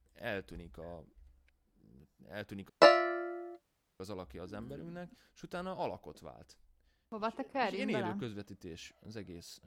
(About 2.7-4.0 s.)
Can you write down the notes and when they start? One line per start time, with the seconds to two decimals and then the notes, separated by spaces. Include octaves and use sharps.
2.82 F4 D5 E5